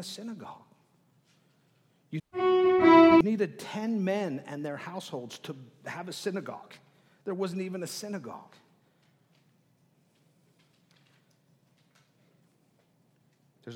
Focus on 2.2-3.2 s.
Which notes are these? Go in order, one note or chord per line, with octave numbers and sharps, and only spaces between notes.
F#4
E4